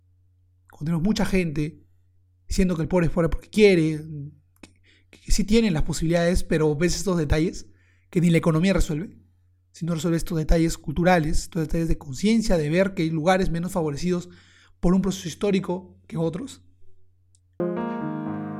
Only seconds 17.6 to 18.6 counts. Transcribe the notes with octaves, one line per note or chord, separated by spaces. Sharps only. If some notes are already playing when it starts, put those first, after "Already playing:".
Already playing: F3 G#3
A#3
D#3
G#2